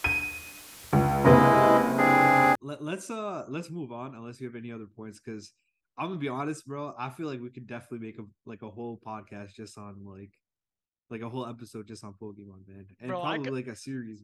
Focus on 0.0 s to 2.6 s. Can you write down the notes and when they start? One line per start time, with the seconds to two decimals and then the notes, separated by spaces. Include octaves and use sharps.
0.04 D#7
0.93 C#2
1.25 F#1 C3 G#3 E4 B4 D#5
1.98 C4 D4 G#4